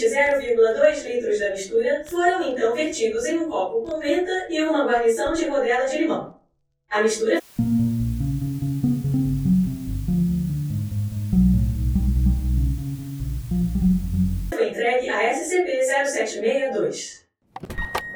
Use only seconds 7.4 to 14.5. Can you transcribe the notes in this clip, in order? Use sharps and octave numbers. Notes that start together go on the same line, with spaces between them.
A#2 A#3
A#2
A#1
C#3
C#3
C#3
C#3 B3
C#3
C4
G1
C3 F#3
C3
G1
D2 F3
D2
D3
G#2
G#2
G#2
B1 F#3
A2
B1
B1 G3
B1
G3
B1
C#3
C#3
C#3
A#1
A#1
F3
A#1
G3
F#1 F#3
F2
F#3
F#1